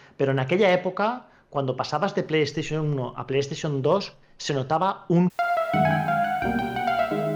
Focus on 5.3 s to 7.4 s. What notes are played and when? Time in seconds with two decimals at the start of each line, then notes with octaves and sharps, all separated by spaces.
5.39 F5
5.57 E5
5.73 F#2 D#3 G#3 F#5
5.85 G#5
5.91 G5
6.08 F5
6.24 F#5
6.42 C2 B2 G3 A#3 G5
6.59 G5
6.76 F#5
6.87 F5
6.99 E5
7.11 D#3 G#3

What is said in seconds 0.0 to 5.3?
pero en aquella época, cuando pasabas de PlayStation 1 a PlayStation 2, se notaba un